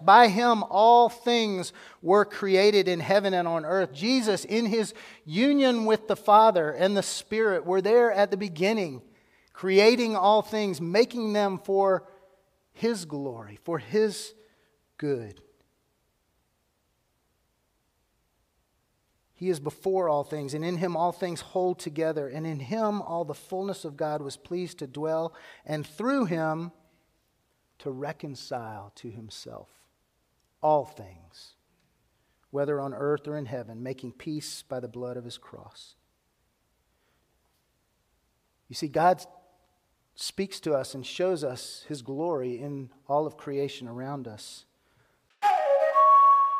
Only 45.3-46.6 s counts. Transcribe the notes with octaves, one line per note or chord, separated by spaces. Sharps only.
G#5
F#5
D#5
C#5
D#5
C#6